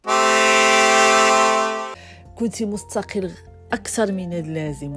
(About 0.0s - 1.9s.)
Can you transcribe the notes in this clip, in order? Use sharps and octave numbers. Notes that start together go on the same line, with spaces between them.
A3 C4 G4